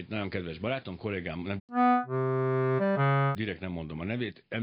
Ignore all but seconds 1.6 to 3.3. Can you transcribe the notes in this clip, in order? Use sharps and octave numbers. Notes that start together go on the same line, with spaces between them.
B3
C3
G3
C#3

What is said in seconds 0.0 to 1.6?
egy nagyon kedves barátom, kollégám, nem